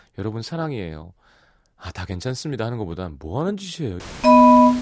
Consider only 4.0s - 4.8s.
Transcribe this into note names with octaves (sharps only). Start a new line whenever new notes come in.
B3 D#5 B5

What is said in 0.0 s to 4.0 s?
여러분 사랑이에요. 아 다 괜찮습니다 하는 것보다는 뭐 하는 짓이에요?